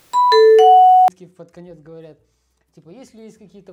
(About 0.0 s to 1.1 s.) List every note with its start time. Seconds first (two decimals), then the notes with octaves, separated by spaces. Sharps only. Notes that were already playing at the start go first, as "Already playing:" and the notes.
0.13 B5
0.32 A4
0.59 F#5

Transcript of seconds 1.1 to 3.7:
такие под конец говорят, Типа, если есть какие-то